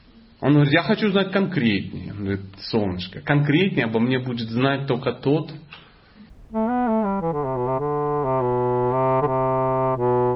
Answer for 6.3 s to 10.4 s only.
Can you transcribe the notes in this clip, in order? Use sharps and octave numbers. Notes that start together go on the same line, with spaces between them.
A3
B3
A3
G3
E3
D3
C3
B2
C3
D3
C3
B2
C3
D3
C3
B2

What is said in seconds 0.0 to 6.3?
Он говорит, я хочу знать конкретнее. Он говорит, солнышко, конкретнее обо мне будет знать только тот,